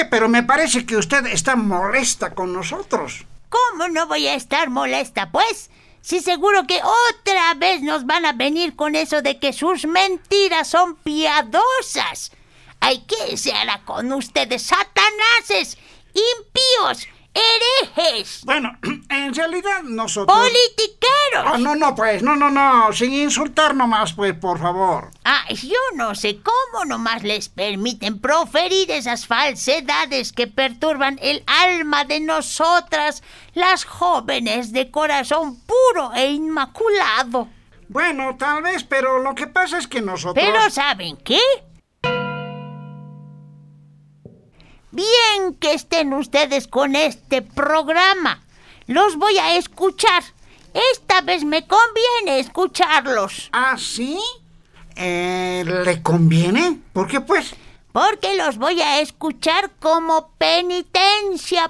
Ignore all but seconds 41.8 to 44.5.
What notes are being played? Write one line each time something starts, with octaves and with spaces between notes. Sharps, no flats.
D3 G3 A#3 B4 F5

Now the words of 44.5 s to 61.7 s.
Bien que estén ustedes con este programa los voy a escuchar. Esta vez me conviene escucharlos. ¿Ah, sí? Eh, ¿Le conviene? ¿Por qué, pues? Porque los voy a escuchar como penitencia